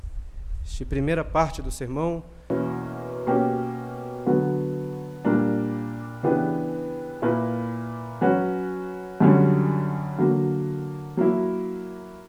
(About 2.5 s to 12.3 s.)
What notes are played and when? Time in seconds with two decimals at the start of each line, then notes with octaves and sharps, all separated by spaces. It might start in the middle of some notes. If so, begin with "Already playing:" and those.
Already playing: E2 B2 A#3 C#4 E4
3.27 B2 A#3 C#4 G4
4.26 D3 F#3 B3 F#4
5.25 A#2 G3 A#3 D4 A#4
6.23 C#3 E3 B3 D4 G4
7.22 A#2 A#3 E4 B4
8.21 F#3 C#4 F#4 B4
9.20 F#2 D3 G3 C#4
10.18 D3 F#3 A#3
11.17 F#3 A#3 E4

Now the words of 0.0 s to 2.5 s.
Esta primeira parte do sermão,